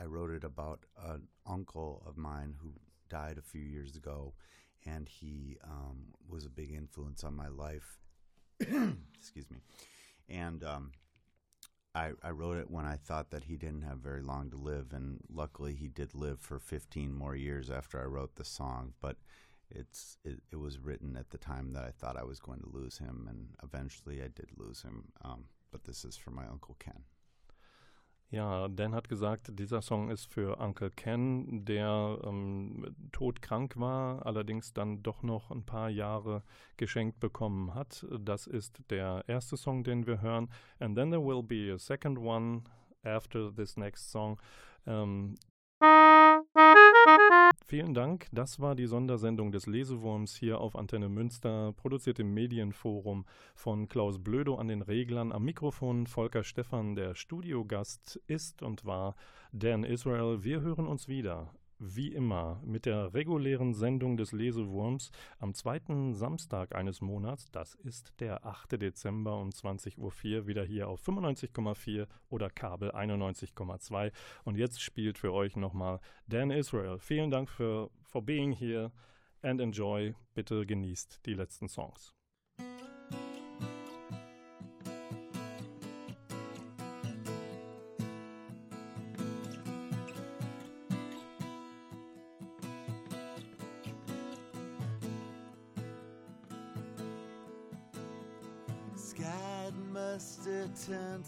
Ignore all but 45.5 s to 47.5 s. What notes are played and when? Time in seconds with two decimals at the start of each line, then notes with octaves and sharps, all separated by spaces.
45.82 D#4
46.57 D#4
46.75 G#4
46.94 A#4
47.06 D#4
47.18 G#4
47.30 F4